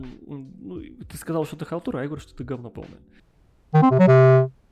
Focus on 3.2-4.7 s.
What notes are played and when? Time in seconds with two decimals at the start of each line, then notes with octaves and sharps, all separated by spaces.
3.74 D#3
3.82 C4
3.91 C3
3.99 F#3
4.07 C3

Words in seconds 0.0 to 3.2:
ну, ты сказал, что ты халтура, а я говорю, что ты говно полное.